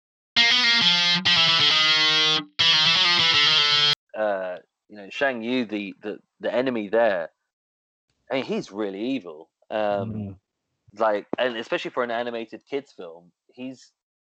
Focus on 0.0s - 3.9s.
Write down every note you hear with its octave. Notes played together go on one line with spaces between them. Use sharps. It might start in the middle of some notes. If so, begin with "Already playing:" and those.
A#3
B3
A#3
F3
F3
E3
E3
D3
D#3
E3
D#3
E3
F#3
F3
E3
D3
D#3
D3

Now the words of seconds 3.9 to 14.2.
uh, you know, Shan Yu, the, the the enemy there, I mean, he's really evil. Um, mm. Like, and especially for an animated kids film, he's